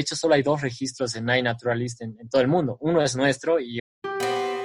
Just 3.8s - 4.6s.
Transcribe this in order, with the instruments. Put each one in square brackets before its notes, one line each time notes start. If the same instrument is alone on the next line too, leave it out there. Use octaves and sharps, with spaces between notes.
[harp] G4
[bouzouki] B3 C4